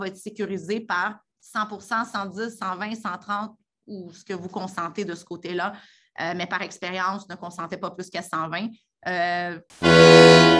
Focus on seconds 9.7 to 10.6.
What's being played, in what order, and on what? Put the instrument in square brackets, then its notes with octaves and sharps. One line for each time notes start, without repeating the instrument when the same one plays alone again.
[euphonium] E2 [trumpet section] C#4 F4 B4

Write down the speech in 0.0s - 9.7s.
va être sécurisé par 100% 110 120 130 ou ce que vous consentez de ce côté-là. Euh, mais par expérience, ne consentez pas plus qu'à 120. Euh,